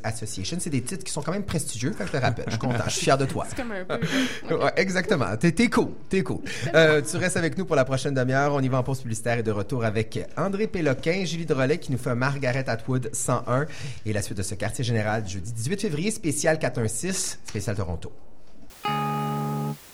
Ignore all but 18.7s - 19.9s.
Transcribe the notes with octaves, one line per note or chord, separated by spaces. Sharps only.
D2 G#4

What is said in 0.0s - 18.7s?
Association. C'est des titres qui sont quand même prestigieux, je te rappelle. Je suis content. Je suis fier de toi. C'est comme un peu. Ouais, exactement. T'es, t'es cool. T'es cool. Euh, tu restes avec nous pour la prochaine demi-heure. On y va en pause publicitaire et de retour avec André Péloquin, Julie Drolet qui nous fait Margaret Atwood 101 et la suite de ce quartier général du jeudi 18 février, spécial 416, spécial Toronto.